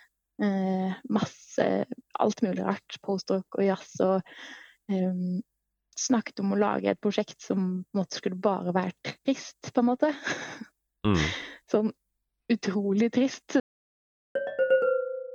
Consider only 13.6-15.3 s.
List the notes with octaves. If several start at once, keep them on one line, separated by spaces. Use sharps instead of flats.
C#5
D#5
C5
C5
B4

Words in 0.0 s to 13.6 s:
eh, masse alt mulig rart. Postrock og jazz. Og em, snakket om å lage et prosjekt som på en måte skulle bare være trist, på en måte. Mm. Sånn utrolig trist.